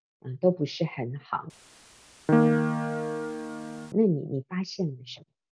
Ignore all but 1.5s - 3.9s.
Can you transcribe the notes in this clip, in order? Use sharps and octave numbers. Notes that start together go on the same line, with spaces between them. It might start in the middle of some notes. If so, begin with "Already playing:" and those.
D#3 A#3